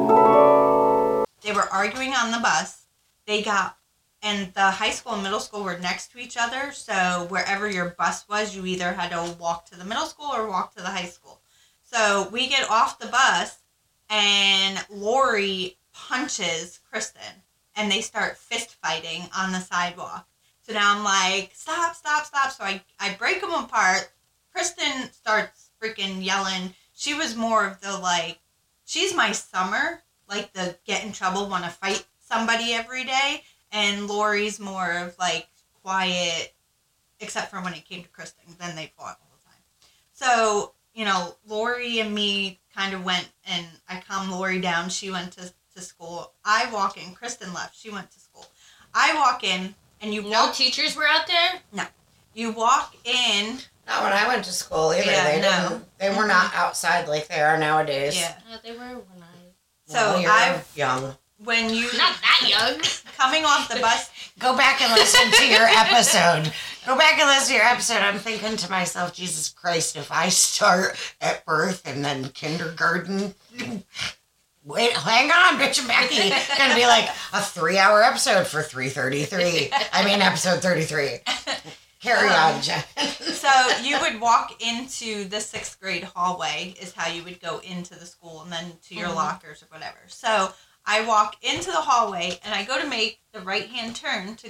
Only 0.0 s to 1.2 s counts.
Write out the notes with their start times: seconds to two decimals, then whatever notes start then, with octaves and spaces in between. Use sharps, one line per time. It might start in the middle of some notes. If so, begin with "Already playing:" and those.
Already playing: C#3 F#3 A3
0.09 A4
0.16 B4
0.25 C#5
0.33 D5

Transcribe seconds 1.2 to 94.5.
they were arguing on the bus. They got, and the high school and middle school were next to each other. So wherever your bus was, you either had to walk to the middle school or walk to the high school. So we get off the bus, and Lori punches Kristen, and they start fist fighting on the sidewalk. So now I'm like, stop, stop, stop. So I, I break them apart. Kristen starts freaking yelling. She was more of the like, she's my summer, like the get in trouble, want to fight somebody every day. And Lori's more of like quiet, except for when it came to Kristen. Then they fought all the time. So, you know, Lori and me kind of went and I calmed Lori down. She went to, to school. I walk in. Kristen left. She went to school. I walk in and you no walk teachers were out there? No, you walk in Not when I went to school either. Yeah, they no. didn't. They were not outside like they are nowadays. yeah Uh, they were when I. so Well, you're i young. When you Not that young. coming off the bus Go back and listen to your episode. Go back and listen to your episode. I'm thinking to myself, Jesus Christ, if I start at birth and then kindergarten, wait, hang on, bitch and Becci. It's gonna be like a three-hour episode for 333. I mean, episode 33. Carry on, Jenn. so you would walk into the sixth grade hallway is how you would go into the school and then to your Mhm. lockers or whatever so i walk into the hallway and i go to make the right hand turn to